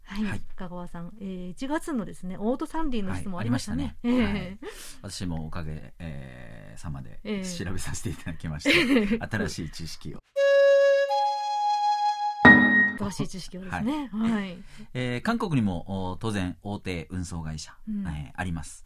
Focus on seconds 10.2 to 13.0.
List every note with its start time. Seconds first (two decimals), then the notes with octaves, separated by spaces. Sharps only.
10.36 C#5
11.09 G#5
12.45 G#3 B3 A#6